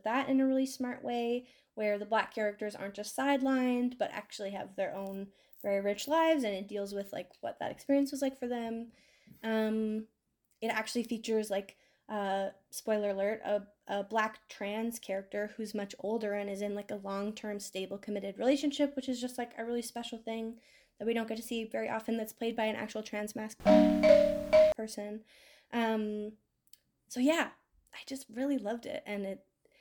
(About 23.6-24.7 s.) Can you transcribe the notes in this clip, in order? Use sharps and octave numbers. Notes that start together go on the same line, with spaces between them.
G3 A#3 D4 D#5
D#5
D5
D#5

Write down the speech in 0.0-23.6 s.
that in a really smart way where the black characters aren't just sidelined but actually have their own very rich lives and it deals with like what that experience was like for them. Um, it actually features like uh, spoiler alert a, a black trans character who's much older and is in like a long-term stable committed relationship which is just like a really special thing that we don't get to see very often that's played by an actual trans mask